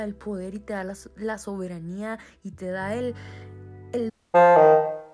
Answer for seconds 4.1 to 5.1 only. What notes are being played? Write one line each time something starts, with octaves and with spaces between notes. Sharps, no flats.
F3
D#3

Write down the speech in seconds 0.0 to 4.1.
el poder y te da la, soberanía y te da el, el